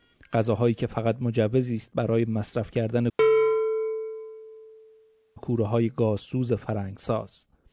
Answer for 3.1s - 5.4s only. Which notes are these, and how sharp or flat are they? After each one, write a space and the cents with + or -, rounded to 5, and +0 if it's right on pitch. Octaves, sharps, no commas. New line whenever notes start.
A4 +0 C6 -40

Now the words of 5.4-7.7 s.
کوره های گازسوز فرنگساز.